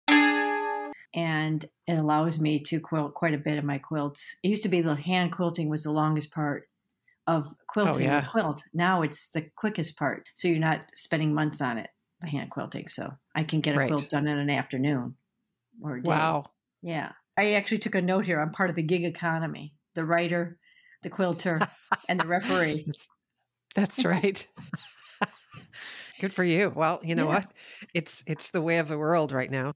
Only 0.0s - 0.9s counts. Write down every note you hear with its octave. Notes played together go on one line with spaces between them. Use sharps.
D4 G#4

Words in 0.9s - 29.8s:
and it allows me to quilt quite a bit of my quilts. It used to be the hand quilting was the longest part of quilting oh, yeah. quilt. Now it's the quickest part. So you're not spending months on it, the hand quilting. So I can get a right. quilt done in an afternoon or a day. Wow. Yeah. I actually took a note here. I'm part of the gig economy, the writer, the quilter, and the referee. That's, that's right. Good for you. Well, you know yeah. what? It's it's the way of the world right now.